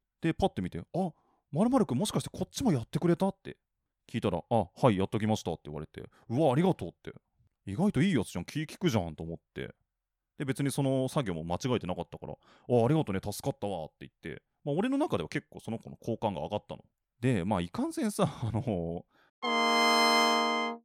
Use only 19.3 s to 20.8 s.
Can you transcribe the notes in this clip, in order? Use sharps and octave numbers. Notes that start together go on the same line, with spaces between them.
A#3 D#4 G#4 C6